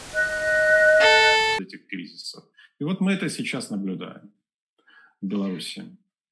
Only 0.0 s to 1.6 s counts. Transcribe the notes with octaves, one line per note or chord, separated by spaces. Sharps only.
D#5 F#6
A4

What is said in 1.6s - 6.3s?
этих кризисов. И вот мы это сейчас наблюдаем в Беларуси.